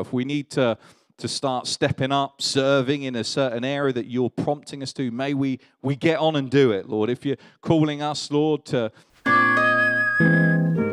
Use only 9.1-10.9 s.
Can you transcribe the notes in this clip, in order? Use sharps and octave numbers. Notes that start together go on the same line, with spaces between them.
A#2 C4 D4 C#6 G#6
D#5
E3 G#3 A#3 C4
G#2 G4 A#4